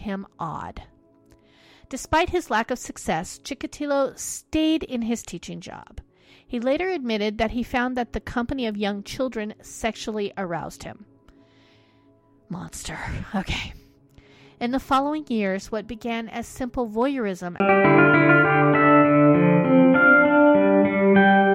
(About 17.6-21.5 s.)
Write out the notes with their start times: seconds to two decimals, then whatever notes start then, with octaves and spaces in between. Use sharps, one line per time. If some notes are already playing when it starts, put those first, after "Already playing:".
Already playing: G3
17.69 G4
17.84 D3 E4
17.98 F4
18.13 D3 E4
18.29 F4
18.45 D3 G4
18.74 D4 E5
19.05 D3
19.34 F3
19.65 C4
19.94 D4 F5
20.25 D4
20.55 G3
20.85 G3
21.16 G3 G5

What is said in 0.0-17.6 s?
him odd. Despite his lack of success, Chikatilo stayed in his teaching job. He later admitted that he found that the company of young children sexually aroused him. Monster. Okay. In the following years, what began as simple voyeurism